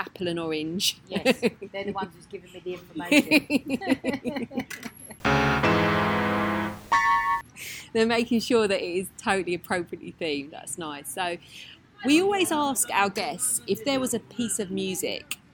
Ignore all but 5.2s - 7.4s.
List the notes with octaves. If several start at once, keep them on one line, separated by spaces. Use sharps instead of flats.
D2 C#3
F2 G#2 E3 G#3 E7
A#5 C#6 A6 B6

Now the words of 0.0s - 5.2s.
apple and orange. Yes, they're the ones who's giving me the information.